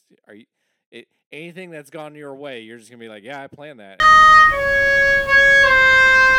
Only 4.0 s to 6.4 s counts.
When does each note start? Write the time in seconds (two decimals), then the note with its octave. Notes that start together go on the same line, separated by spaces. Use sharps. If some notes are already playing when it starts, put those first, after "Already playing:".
Already playing: D#5
4.53 C#5
5.27 C#5
5.64 C5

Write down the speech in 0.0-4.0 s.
are you? It, anything that's gone your way, you're just gonna be like, yeah, I planned that,